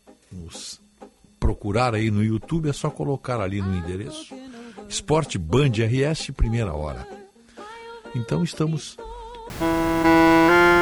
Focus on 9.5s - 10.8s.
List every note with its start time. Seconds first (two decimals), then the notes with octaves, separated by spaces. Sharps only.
9.60 E3
10.04 E3
10.49 F3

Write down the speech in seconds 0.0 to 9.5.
nos procurar aí no YouTube, é só colocar ali no endereço Esporte Band RS, primeira hora. Então estamos